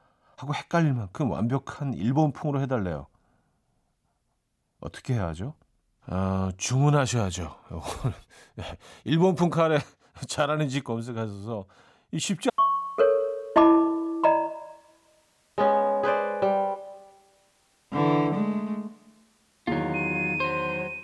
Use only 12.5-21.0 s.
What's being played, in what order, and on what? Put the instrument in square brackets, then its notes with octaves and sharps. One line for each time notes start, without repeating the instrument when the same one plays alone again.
[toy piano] C#6
A4 A#4 C#5
E4 D#5 A5 B5 D6
D5 D#5 A#5 B5
[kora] G#3 B3 C#4
G#4 B4 C5 D5
G3
[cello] D3 E3
G#3 A3
[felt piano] E2 D#3 [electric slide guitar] F#3 F4
[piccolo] D#7
[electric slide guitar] F#3 C5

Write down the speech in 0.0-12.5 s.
하고 헷갈릴 만큼 완벽한 일본풍으로 해달래요. 어떻게 해야죠? 어, 주문하셔야죠. 일본풍 카레 잘하는 집 검색하셔서 쉽지